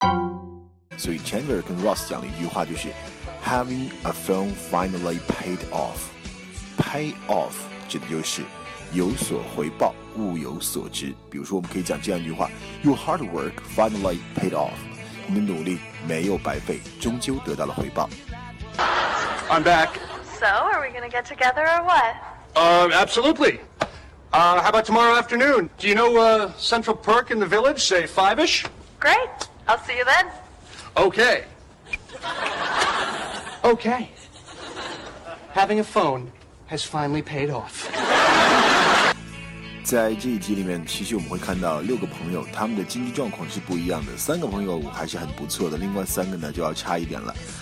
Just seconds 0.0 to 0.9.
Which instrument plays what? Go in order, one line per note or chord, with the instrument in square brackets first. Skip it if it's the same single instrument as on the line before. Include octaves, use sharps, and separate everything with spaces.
[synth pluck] F2 F#3 G5 B5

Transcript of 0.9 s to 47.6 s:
所以 Chandler 跟 Ross 讲了一句话，就是 Having a phone finally paid off。Pay off 指的就是有所回报，物有所值。比如说，我们可以讲这样一句话：Your hard work finally paid off。你的努力没有白费，终究得到了回报。I'm back. So, are we gonna get together or what? Uh, absolutely. Uh, how about tomorrow afternoon? Do you know uh, Central Perk in the village? Say five ish? Great. I'll see you then. Okay. okay. Having a phone has finally paid off. 在这一集里面，其实我们会看到六个朋友，他们的经济状况是不一样的。三个朋友还是很不错的，另外三个呢就要差一点了。